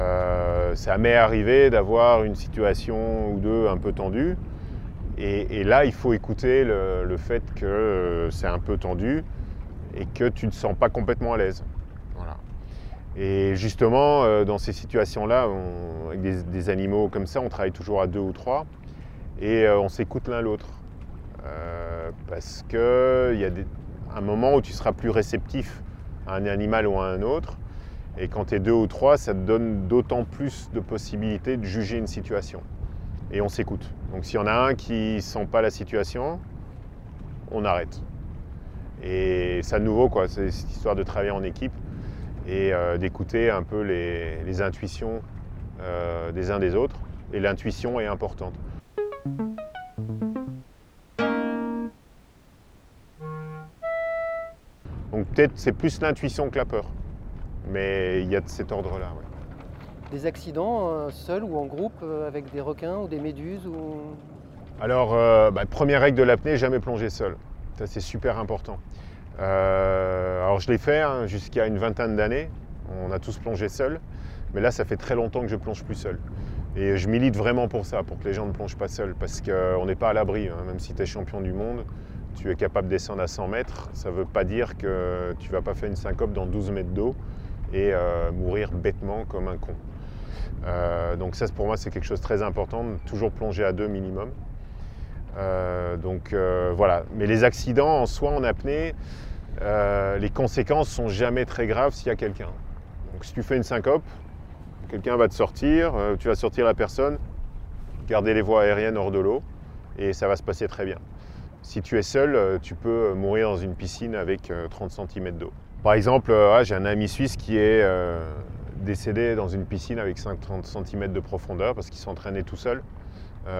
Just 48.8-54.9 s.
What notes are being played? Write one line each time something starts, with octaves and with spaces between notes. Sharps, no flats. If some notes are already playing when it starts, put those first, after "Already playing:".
G#4
C#5
C#3
A3
D#5
F#5
A2
A2
A3
C4
C3
A#3 C#4 D#4
D#3
E5